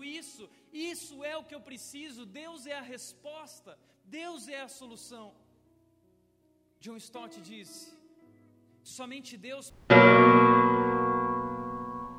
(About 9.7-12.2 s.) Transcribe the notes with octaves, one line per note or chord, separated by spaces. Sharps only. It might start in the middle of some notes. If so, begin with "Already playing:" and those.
B2 F#3 A#3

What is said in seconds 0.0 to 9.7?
isso. Isso é o que eu preciso. Deus é a resposta, Deus é a solução. John Stott disse: somente Deus